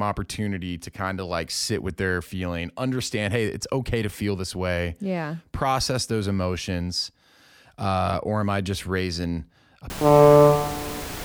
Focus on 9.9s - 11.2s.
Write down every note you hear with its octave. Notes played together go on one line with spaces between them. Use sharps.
D3